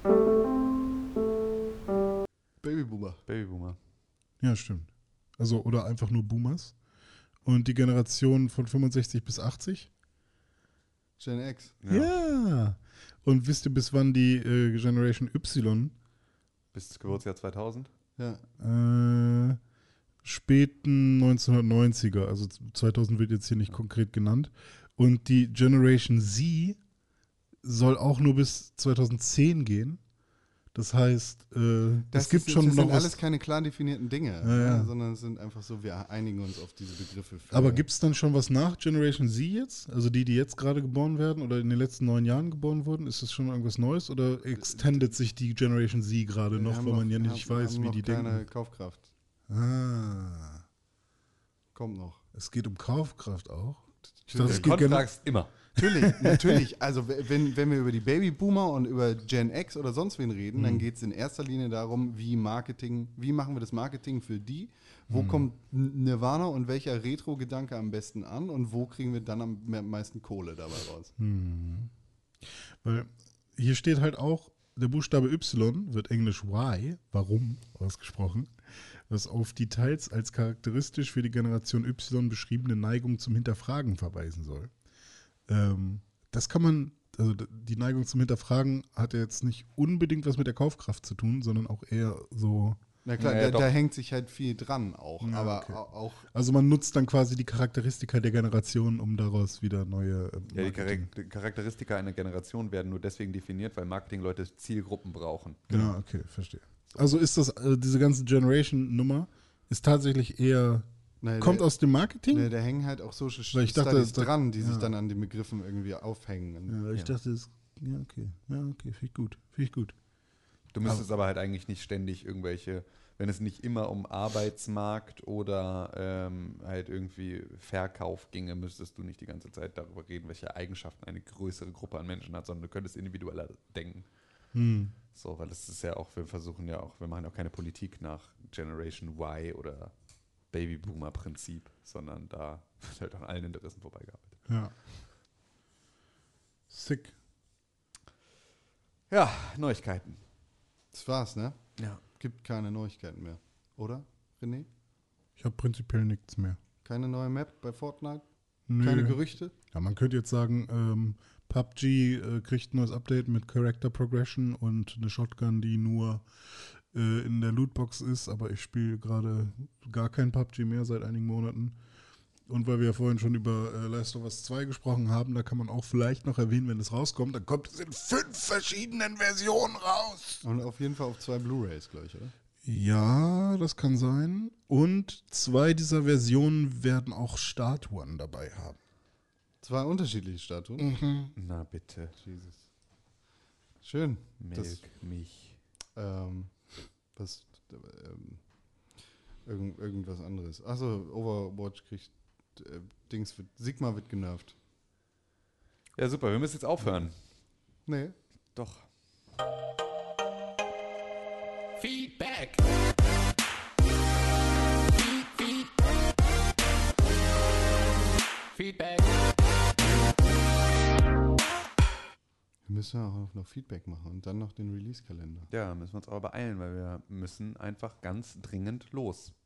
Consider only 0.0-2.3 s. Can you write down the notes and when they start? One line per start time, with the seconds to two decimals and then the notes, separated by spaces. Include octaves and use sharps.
0.05 G3
0.09 A3
0.26 A3
0.44 C4
1.16 A3
1.88 G3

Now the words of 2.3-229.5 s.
Babyboomer. Babyboomer. Ja, stimmt. Also, oder einfach nur Boomers. Und die Generation von 65 bis 80? Gen X. Ja. Und wisst ihr, bis wann die äh, Generation Y Bis Geburtsjahr 2000. Ja. äh, späten 1990er, also 2000 wird jetzt hier nicht konkret genannt. Und die Generation Z soll auch nur bis 2010 gehen. Das heißt, äh, Das es gibt ist, schon das noch sind was. alles keine klar definierten Dinge, Ja, ne? ja. sondern es sind einfach so, wir einigen uns auf diese Begriffe. Für Aber gibt es dann schon was nach Generation Z jetzt? Also die, die jetzt gerade geboren werden oder in den letzten neun Jahren geboren wurden? Ist das schon irgendwas Neues oder extendet sich die Generation Z gerade noch, weil man ja nicht haben- weiß, haben wie noch die keine denken? Kaufkraft. Ah, Kommt noch. es geht um Kaufkraft auch. Ich Du dachte, es geht immer. Natürlich, natürlich. Also wenn, wenn wir über die Babyboomer und über Gen X oder sonst wen reden, Mhm. dann geht es in erster Linie darum, wie Marketing, wie machen wir das Marketing für die? Wo Mhm. kommt Nirvana und welcher Retro-Gedanke am besten an und wo kriegen wir dann am me- meisten Kohle dabei raus? Mhm. weil hier steht halt auch, der Buchstabe Y wird englisch Y, warum ausgesprochen, was auf die teils als charakteristisch für die Generation Y beschriebene Neigung zum Hinterfragen verweisen soll. Ähm, das kann man, also die Neigung zum Hinterfragen hat ja jetzt nicht unbedingt was mit der Kaufkraft zu tun, sondern auch eher so, Na klar, Naja, da, da hängt sich halt viel dran auch. Ja, aber okay. au- auch also man nutzt dann quasi die Charakteristika der Generation, um daraus wieder neue Ja, die Marketing- Charak- die Charakteristika einer Generation werden nur deswegen definiert, weil Marketingleute Zielgruppen brauchen. Genau, okay, verstehe. Also ist das, äh, diese ganze Generation-Nummer ist tatsächlich eher, Nein, kommt der- aus dem Marketing? ne, da hängen halt auch Social Weil ich dachte, Studies das- dran, die sich ja. dann an den Begriffen irgendwie aufhängen. ja, ich Ja. dachte, es, ja, okay, ja, okay, finde ich gut, finde ich gut. Du müsstest aber, halt eigentlich nicht ständig irgendwelche, wenn es nicht immer um Arbeitsmarkt oder ähm, halt irgendwie Verkauf ginge, müsstest du nicht die ganze Zeit darüber reden, welche Eigenschaften eine größere Gruppe an Menschen hat, sondern du könntest individueller denken. Hm. So, weil das ist ja auch, wir versuchen ja auch, wir machen ja auch keine Politik nach Generation Y oder Babyboomer-Prinzip, sondern da wird halt an allen Interessen vorbeigearbeitet. Ja. Sick. Ja, Neuigkeiten. Das war's, ne? Ja. Gibt keine Neuigkeiten mehr. Oder, René? Ich habe prinzipiell nichts mehr. Keine neue Map bei Fortnite? Nö. Keine Gerüchte? Ja, man könnte jetzt sagen, ähm, PUBG äh, kriegt ein neues Update mit Character Progression und eine Shotgun, die nur äh, in der Lootbox ist, aber ich spiele gerade gar kein PUBG mehr seit einigen Monaten. Und weil wir ja vorhin schon über äh, Last of Us 2 gesprochen haben, da kann man auch vielleicht noch erwähnen, wenn es rauskommt, dann kommt es in fünf verschiedenen Versionen raus. Und auf jeden Fall auf zwei Blu-Rays, glaube ich, oder? Ja, das kann sein. Und zwei dieser Versionen werden auch Statuen dabei haben. Zwei unterschiedliche Statuen. Na bitte. Jesus. Schön. Milk Das, mich. ähm, was, ähm, irgend, irgendwas anderes. Achso, Overwatch kriegt äh, Dings, wird, Sigma wird genervt. Ja, super. Wir müssen jetzt aufhören. Nee. Doch. Feedback. Feed, feed. Feedback. Wir müssen ja auch noch Feedback machen und dann noch den Release-Kalender. Ja, müssen wir uns aber beeilen, weil wir müssen einfach ganz dringend los.